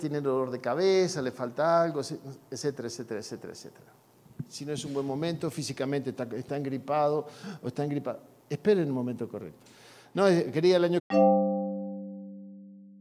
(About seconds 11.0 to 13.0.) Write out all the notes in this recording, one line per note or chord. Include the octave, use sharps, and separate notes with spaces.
G3 D4 C5 E5 G5